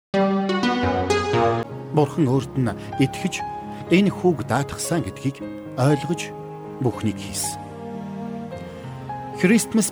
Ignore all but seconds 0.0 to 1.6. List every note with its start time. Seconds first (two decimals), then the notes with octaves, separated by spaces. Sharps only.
0.14 G3
0.49 F#4
0.63 B3
0.83 F#2
1.10 G#4
1.33 A#2